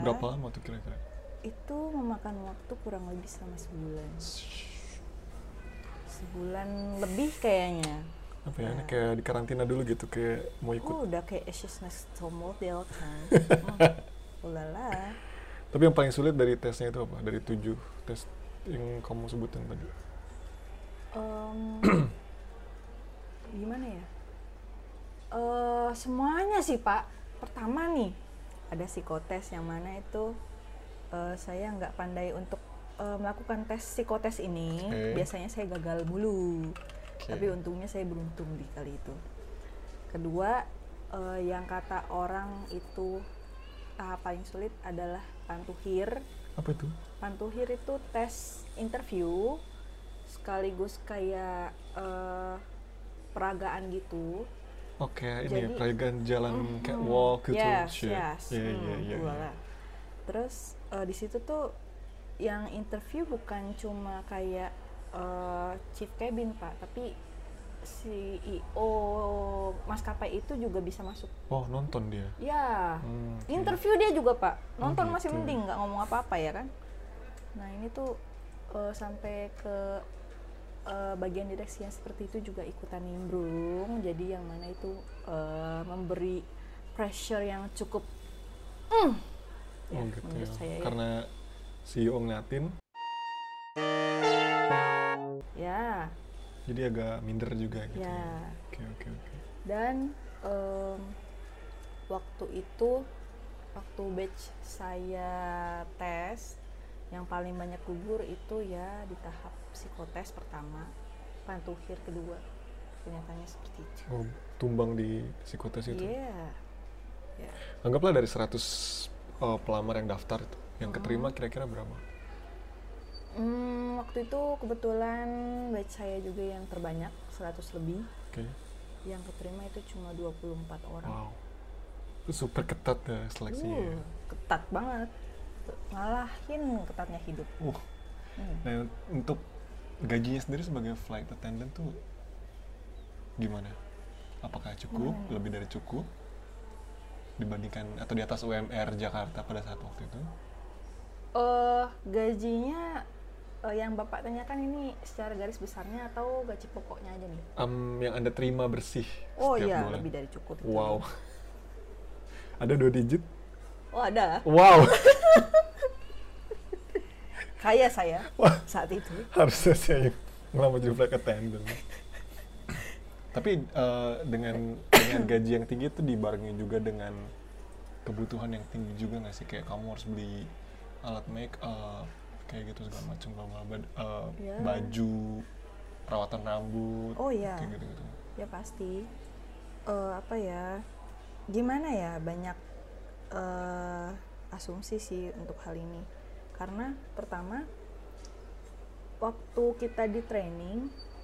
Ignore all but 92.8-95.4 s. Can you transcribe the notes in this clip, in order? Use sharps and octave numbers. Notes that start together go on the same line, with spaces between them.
A#5
D#3 D5 D#5
A4 F5 F#5 A5
C#3 A#4 C#5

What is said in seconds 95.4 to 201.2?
Ya, jadi agak minder juga gitu. ya. Oke, oke, oke. Dan em, waktu itu, waktu batch saya tes, yang paling banyak gugur itu ya di tahap psikotes pertama, pantuhir kedua. Kenyataannya seperti itu. Oh, tumbang di psikotes itu. Iya. Ya. Anggaplah dari 100 uh, pelamar yang daftar itu, yang Hmm. keterima kira-kira berapa? Hmm, waktu itu kebetulan batch saya juga yang terbanyak, 100 lebih. Oke. Yang keterima itu cuma 24 orang. Wow. Itu super ketat ya seleksinya. Uh, ketat banget. Ngalahin ketatnya hidup. Uh. Hmm. Nah, untuk gajinya sendiri sebagai flight attendant tuh gimana? Apakah cukup? Hmm. Lebih dari cukup? Dibandingkan atau di atas UMR Jakarta pada saat waktu itu? eh gajinya eh, yang bapak tanyakan ini secara garis besarnya atau gaji pokoknya aja nih? Am, yang anda terima bersih Oh iya, bulan? lebih dari cukup. itu. Wow. Ada dua digit? Oh ada. Wow. Kaya saya Wah. saat itu. Harusnya saya ngelamar jadi flight attendant. Tapi eh, dengan dengan gaji yang tinggi itu dibarengi juga dengan kebutuhan yang tinggi juga nggak sih? Kayak kamu harus beli alat make up, kayak gitu segala macam, bla bla bla, eh, Ya. baju, perawatan rambut, Oh iya. kayak gitu gitu. Ya pasti. Eh, apa ya? Gimana ya? Banyak eh, asumsi sih untuk hal ini. Karena pertama, waktu kita di training